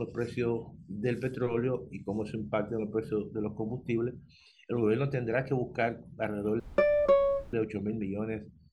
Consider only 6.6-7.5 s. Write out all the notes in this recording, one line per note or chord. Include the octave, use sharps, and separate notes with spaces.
D5
C#5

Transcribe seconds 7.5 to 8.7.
de 8 mil millones